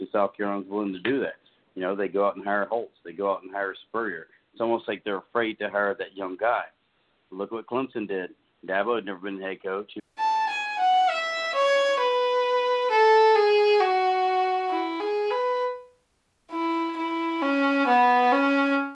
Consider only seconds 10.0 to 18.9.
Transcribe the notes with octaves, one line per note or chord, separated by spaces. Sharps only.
A5
G#5
F#5
E5
C#5
B4
A4
G#4
F#4
E4
G#4
B4
E4
E4
C#4
B3
C#4